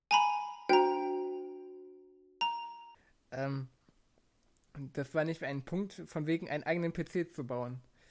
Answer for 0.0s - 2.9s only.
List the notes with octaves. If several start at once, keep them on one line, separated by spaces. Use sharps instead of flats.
G#5 A#5 B5
D4 F#4 C5 G5 A#5
A#5